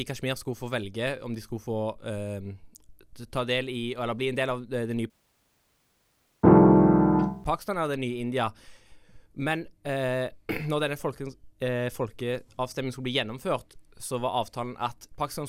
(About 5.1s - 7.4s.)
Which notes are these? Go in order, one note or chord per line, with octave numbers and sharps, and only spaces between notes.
C2 D#3 F3 G3 A3